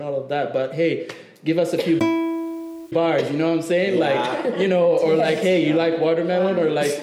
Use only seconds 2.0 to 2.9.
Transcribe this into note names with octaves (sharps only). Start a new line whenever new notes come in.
E4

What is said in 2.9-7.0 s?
bars you know what i'm saying like you know or like hey you like watermelon or like